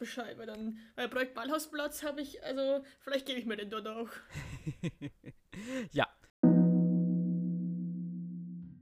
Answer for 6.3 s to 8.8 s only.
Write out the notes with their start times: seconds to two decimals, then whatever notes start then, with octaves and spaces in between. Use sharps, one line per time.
6.43 F3 B3 D#4